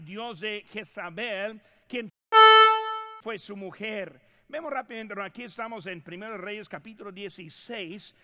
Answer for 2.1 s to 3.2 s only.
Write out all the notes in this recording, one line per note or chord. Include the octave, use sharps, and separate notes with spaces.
A4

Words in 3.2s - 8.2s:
fue su mujer. Vemos rápidamente, aquí estamos en 1 Reyes capítulo 16,